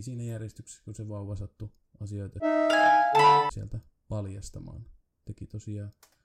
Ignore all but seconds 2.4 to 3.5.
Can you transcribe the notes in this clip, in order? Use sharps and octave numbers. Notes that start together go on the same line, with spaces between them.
D#4 E5
F5 G#5
D3 A4 A5 B5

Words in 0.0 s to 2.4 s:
siinä järjestyksessä, kun se vauva sattui asioita